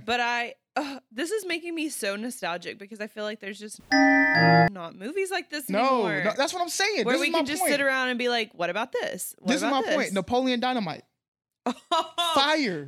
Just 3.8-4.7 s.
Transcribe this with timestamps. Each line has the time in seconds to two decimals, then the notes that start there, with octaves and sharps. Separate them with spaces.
3.92 C#4 D#4 G5 A6 B6
4.35 A#2 E3 F5 G#5 G#6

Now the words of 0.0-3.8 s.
But I, ugh, this is making me so nostalgic because I feel like there's just